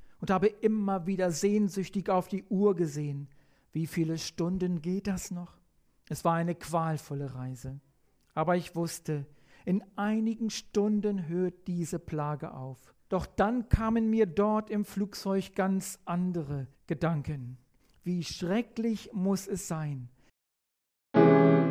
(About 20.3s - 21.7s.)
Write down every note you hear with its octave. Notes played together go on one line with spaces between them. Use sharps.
C3 E3 G#3 C#4